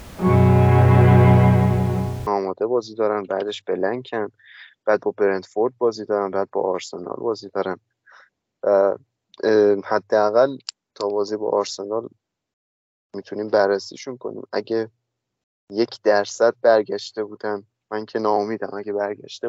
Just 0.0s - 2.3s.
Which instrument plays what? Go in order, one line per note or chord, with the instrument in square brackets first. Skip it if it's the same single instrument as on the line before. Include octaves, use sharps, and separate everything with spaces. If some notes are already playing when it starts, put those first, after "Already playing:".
[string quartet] F#2 B2 F#3 G#3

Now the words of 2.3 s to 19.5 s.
آماده بازی دارن بعدش بلنکن بعد با برنتفورد بازی دارن بعد با آرسنال بازی دارن. حداقل تا بازی با آرسنال می‌تونیم بررسیشون کنیم. اگه یک درصد برگشته بودن من که ناامیدم اگه برگشته